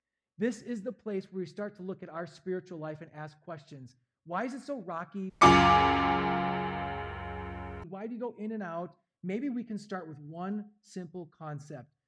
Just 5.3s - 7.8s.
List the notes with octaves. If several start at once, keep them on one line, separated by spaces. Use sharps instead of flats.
C#2 F#2 F4 G#5 D6 C#7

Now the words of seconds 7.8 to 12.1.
Why do you go in and out? Maybe we can start with one simple concept.